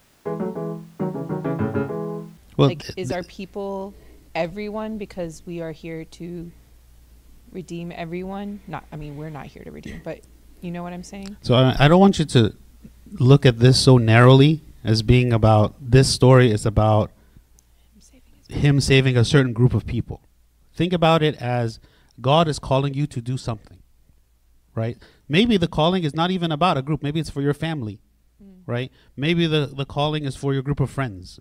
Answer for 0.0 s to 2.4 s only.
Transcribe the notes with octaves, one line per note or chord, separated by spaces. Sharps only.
E3 G#3
F#3 A3
E3 G#3
D#3 F#3
C#3 E3
D#3 F#3
C#3 E3
A2 C#3
A2 C#3
E3 G#3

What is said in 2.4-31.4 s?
Well, like th- is our people everyone because we are here to redeem everyone? Not I mean we're not here to redeem, but you know what I'm saying? So I, I don't want you to look at this so narrowly as being about this story is about him saving a certain group of people. Think about it as God is calling you to do something, right? Maybe the calling is not even about a group. Maybe it's for your family, Mm. right? Maybe the, the calling is for your group of friends.